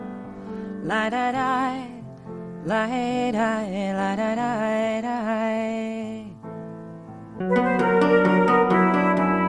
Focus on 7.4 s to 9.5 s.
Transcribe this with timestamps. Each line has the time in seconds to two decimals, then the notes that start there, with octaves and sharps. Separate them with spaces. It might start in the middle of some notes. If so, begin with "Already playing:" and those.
Already playing: F#3
7.48 B4
7.56 B3
7.64 C5
7.79 F#3 A#4
8.01 D4
8.25 F#3
8.48 B3
8.70 F#3 E4
8.94 D4
9.17 F#2 E4